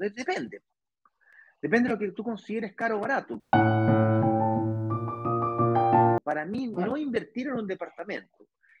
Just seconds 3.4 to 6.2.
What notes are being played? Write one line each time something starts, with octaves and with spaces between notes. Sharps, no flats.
A2 F#5
A2
A2 G5
A5
A2
A#2 D6
D6
A#2 D#6
D6
A#2 D6
G5
A#2 A5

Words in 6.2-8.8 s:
Para mí, no invertir en un departamento